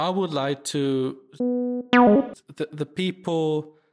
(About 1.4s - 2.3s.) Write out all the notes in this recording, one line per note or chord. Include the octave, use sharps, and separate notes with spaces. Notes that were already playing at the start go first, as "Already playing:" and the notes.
Already playing: B3
B3
G#3
C#4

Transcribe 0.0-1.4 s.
I would like to,